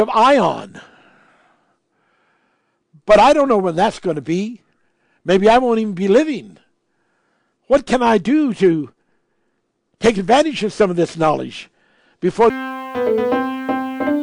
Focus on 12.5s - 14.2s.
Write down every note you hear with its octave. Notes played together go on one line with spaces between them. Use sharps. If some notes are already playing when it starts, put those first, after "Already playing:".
Already playing: C4
B3
A3
B3
C4
C4
C4
D4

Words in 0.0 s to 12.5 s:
of Ion. But I don't know when that's going to be. Maybe I won't even be living. What can I do to take advantage of some of this knowledge before